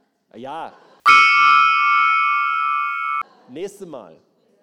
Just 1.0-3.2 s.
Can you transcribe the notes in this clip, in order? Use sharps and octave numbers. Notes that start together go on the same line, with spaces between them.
D6 E6 F6 C#7 D#7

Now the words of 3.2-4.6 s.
nächste Mal.